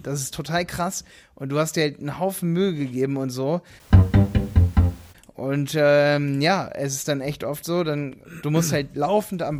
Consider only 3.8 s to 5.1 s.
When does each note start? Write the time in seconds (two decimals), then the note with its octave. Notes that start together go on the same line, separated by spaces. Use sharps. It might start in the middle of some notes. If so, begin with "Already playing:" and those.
3.93 F#2
4.14 G2
4.35 G2
4.56 F2
4.77 F2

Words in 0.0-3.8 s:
Das ist total krass. Und du hast dir halt einen Haufen Mühe gegeben und so.